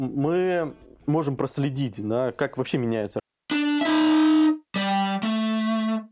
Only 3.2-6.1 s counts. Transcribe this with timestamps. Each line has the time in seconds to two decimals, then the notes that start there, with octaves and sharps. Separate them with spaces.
3.51 D4
3.81 D#4 E5
4.76 G3
5.23 A3